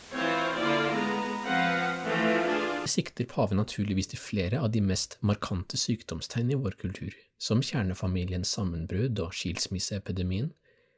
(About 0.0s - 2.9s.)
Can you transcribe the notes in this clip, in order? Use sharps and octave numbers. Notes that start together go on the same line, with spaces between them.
E3 C4 F4 C5 C#5
D3 A#3 E4 F4 D5
G#3 B3 A#5
F3 C4 B4 F5 F#5
E3 F3 A3 F4
D4 F4 G#4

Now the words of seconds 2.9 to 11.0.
sikter paven naturligvis til flere av de mest markante sykdomstegn i vår kultur, som kjernefamiliens sammenbrudd og skilsmisseepidemien,